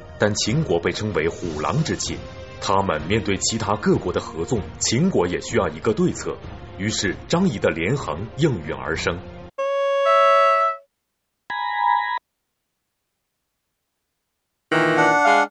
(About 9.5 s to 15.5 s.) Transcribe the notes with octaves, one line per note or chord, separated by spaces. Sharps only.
C#5
E5
G#5 A#5 B5
A#2 D#3 E3
D4 F#5
G#3 F5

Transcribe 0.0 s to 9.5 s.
但秦国被称为虎狼之秦。他们面对其他各国的合纵，秦国也需要一个对策。于是张仪的连横应运而生。